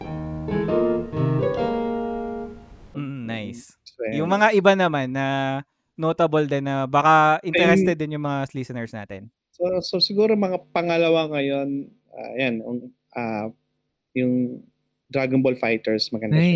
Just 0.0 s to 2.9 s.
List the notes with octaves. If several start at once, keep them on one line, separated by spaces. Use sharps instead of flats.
D#2 G5
E3 G#3 A3 A4
E2 A#3 F4 A4 D#5
C3 D#3
G4 B4 C#5
G#3 A#3 F5